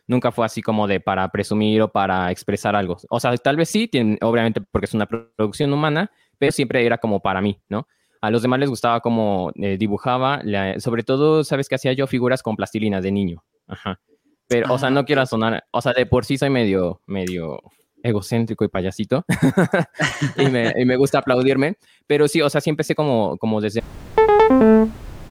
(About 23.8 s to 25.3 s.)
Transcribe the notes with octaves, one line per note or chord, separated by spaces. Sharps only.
A4
G#4
A4
C4
A3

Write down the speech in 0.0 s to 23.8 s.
Nunca fue así como de para presumir o para expresar algo. O sea, tal vez sí, tiene, obviamente porque es una producción humana, pero siempre era como para mí, ¿no? A los demás les gustaba cómo eh, dibujaba, sobre todo, ¿sabes qué hacía yo? Figuras con plastilina de niño. Ajá. Pero, o sea, no quiero sonar, o sea, de por sí soy medio, medio egocéntrico y payasito y, me, y, me, gusta aplaudirme, pero sí, o sea, sí empecé como, como desde